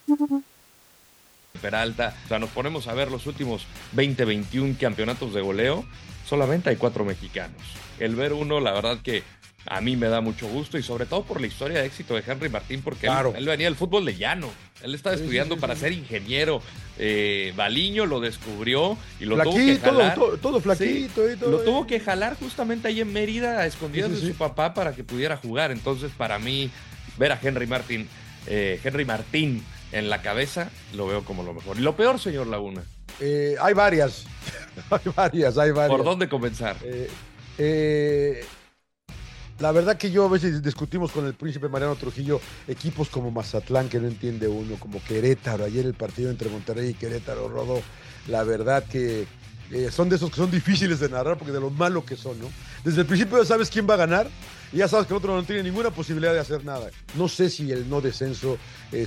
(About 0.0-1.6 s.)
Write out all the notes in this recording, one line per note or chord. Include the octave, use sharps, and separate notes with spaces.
D4
D4
C#4